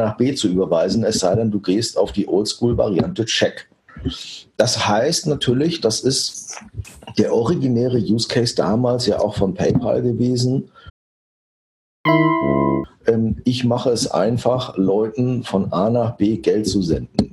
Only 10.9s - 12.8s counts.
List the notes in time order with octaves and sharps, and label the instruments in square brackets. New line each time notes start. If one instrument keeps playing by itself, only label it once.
[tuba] D#3 [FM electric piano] E4 B5 C6
[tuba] C#2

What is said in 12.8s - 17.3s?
Ähm, ich mache es einfach, Leuten von A nach B Geld zu senden.